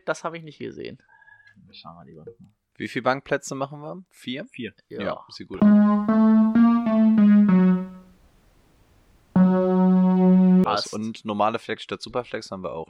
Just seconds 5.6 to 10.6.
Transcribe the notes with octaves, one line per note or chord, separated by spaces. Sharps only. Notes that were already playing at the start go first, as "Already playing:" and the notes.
G#3
A3
A#3
A3
G#3
F#3
F#3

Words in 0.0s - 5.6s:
Das habe ich nicht gesehen. Schauen wir lieber nochmal. Wie viele Bankplätze machen wir? Vier? Vier. Ja, sieht gut